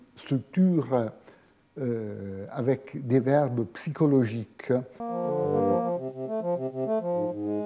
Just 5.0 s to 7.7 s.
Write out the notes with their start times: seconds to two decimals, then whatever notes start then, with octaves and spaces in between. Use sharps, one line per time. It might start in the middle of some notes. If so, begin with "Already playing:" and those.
Already playing: A#3
5.09 F3
5.24 D3
5.38 G2
5.53 A#3
5.67 F3
5.82 F3
5.97 C3
6.12 C3
6.26 A3
6.41 F3
6.56 C3
6.71 C3
6.85 A3
7.00 F3
7.14 G#2
7.29 G#2
7.44 G#3